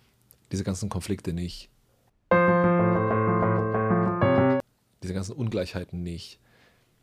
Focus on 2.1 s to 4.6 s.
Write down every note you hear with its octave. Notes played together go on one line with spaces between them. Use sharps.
F3 C5
F3
F3
A2
A2
A2
F3
A2
A2
A2
F3
F3
C3 C#5
C3